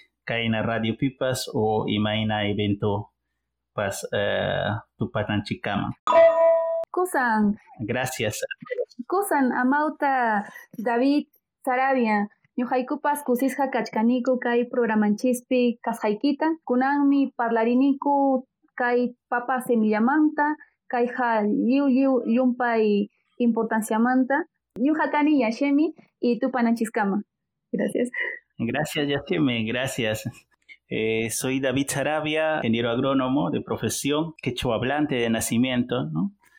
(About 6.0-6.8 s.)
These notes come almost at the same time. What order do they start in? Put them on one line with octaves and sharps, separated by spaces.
D#6 B5 D#5 E5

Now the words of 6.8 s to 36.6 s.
kusan. Gracias kusan amauta David Sarabia ñuqaykupas kusisqa kachkaniku kay programanchikpi kasqaykita kunanmi parlariniku kay papa semillamanta kayqa lliw lliw llumpay importanciamanta. Ñuqa kani Yashemi y tupananchiskama. Gracias. Gracias Yashemi gracias. Eh, soy David Sarabia, ingeniero agrónomo de profesión, quechua hablante de nacimiento, ¿no?